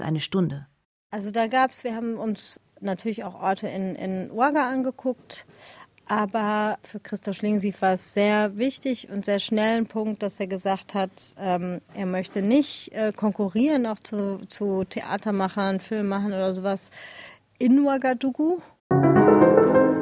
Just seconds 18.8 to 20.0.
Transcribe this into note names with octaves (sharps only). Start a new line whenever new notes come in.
C#3 F#4
E4
G#3 D#4 F#4
A4
E3 C5
A4
C4 D#4
C5